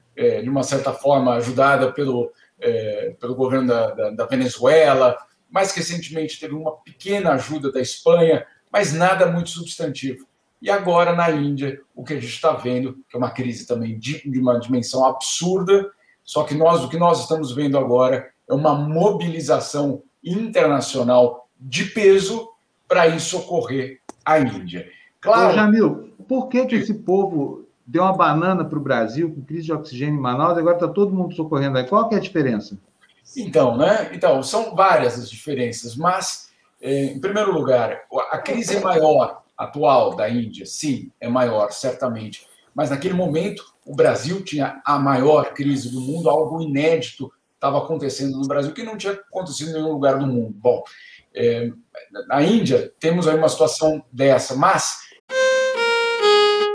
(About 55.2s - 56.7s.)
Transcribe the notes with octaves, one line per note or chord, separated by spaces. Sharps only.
C5
A#4
G#4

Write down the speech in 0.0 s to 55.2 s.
de uma certa forma, ajudada pelo, pelo governo da, da, da Venezuela, mais recentemente teve uma pequena ajuda da Espanha, mas nada muito substantivo. E agora na Índia, o que a gente está vendo, que é uma crise também de, de uma dimensão absurda, só que nós o que nós estamos vendo agora é uma mobilização internacional de peso para ir socorrer a Índia. Claro. Ô, Jamil, por que, que esse povo deu uma banana para o Brasil com crise de oxigênio em Manaus e agora está todo mundo socorrendo aí? Qual que é a diferença? Então, né? Então, são várias as diferenças, mas, eh, em primeiro lugar, a crise é maior atual da Índia, sim, é maior, certamente. Mas naquele momento, o Brasil tinha a maior crise do mundo, algo inédito estava acontecendo no Brasil que não tinha acontecido em nenhum lugar do mundo. Bom, é, na Índia temos aí uma situação dessa, mas